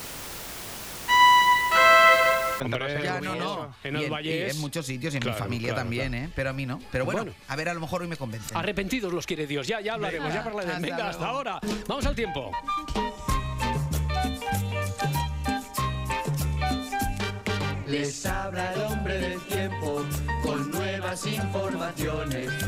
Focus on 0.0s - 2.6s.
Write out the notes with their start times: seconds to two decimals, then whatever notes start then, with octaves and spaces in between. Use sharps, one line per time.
1.08 B5
1.71 C5 E5